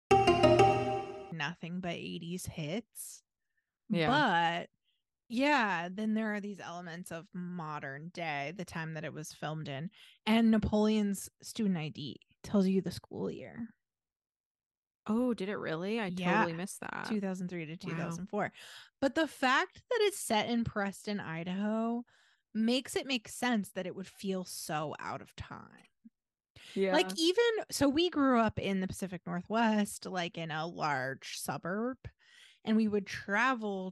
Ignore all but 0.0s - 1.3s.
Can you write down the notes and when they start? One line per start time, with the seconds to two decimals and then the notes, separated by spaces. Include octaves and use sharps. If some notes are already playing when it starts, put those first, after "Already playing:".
0.11 G4
0.28 F4
0.44 D#4
0.59 G4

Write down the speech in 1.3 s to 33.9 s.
nothing but 80s hits. Yeah. But yeah, then there are these elements of modern day, the time that it was filmed in, and Napoleon's student ID tells you the school year. Oh, did it really? I Yeah. totally missed that. 2003 to wow. 2004. But the fact that it's set in Preston, Idaho makes it make sense that it would feel so out of time. Yeah. Like even so we grew up in the Pacific Northwest, like in a large suburb, and we would travel